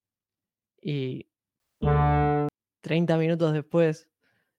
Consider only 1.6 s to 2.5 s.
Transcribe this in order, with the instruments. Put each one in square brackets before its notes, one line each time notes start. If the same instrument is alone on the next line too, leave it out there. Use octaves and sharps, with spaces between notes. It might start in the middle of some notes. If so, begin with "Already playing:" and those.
[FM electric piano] D2 G#3 A#3 [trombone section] D3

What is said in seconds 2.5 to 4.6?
30 minutos después,